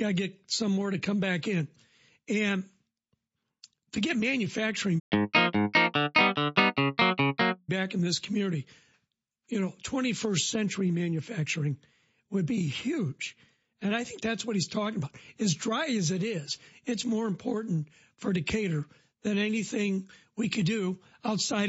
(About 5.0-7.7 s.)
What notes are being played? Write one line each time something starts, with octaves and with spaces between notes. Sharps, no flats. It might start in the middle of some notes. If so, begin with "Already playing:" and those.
G#2
F3 A#3 D#4
G#2
F3 A#3 D#4
D3
G3 B3 D#4
D3
G3 B3 D#4
C#3
F#3 A#3
C#3
F#3 A#3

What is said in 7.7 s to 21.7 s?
back in this community, you know, 21st century manufacturing would be huge. And I think that's what he's talking about. As dry as it is, it's more important for Decatur than anything we could do outside